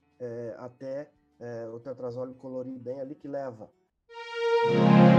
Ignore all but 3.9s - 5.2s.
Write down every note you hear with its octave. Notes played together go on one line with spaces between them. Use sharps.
A#4
A#2 C#3 F3 G#3 C4